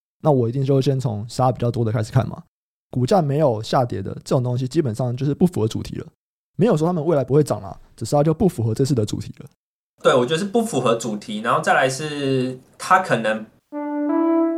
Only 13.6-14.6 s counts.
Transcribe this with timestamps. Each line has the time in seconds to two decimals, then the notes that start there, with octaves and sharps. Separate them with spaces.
13.73 D4
14.09 E4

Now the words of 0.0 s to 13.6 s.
那我一定就会先从杀比较多的开始看嘛。股价没有下跌的这种东西，基本上就是不符合主题了。没有说他们未来不会涨啦，只是它就不符合这次的主题了。对，我觉得是不符合主题，然后再来是它可能